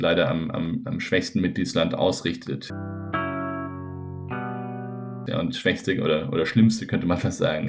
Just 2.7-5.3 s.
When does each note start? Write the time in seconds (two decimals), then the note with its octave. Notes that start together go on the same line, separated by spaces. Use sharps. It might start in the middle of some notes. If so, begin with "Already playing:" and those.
Already playing: G2 E3 G3
3.13 F#2 C#3 F#3 C#4 E4
4.31 B2 G3 B3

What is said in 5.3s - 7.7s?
Ja, und schwächste oder, oder schlimmste könnte man fast sagen.